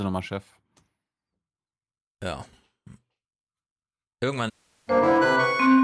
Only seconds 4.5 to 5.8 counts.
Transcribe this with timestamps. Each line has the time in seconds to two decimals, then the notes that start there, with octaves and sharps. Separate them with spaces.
4.89 G2 A#3 C5
5.02 D3 E4
5.21 C3 B4 F#6
5.39 C#6
5.59 C4 F#6